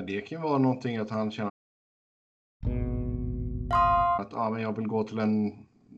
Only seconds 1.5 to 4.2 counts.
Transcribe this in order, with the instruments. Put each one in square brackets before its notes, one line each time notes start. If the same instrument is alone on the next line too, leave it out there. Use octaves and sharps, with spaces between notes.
[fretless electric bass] D1 G#1 B2
[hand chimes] F5 C6 D#6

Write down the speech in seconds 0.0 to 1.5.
det kan ju vara någonting att han känner